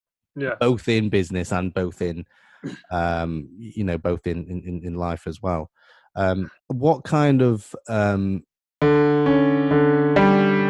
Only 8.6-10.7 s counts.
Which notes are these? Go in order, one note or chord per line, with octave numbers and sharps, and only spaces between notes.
D3
C#4
D3
G3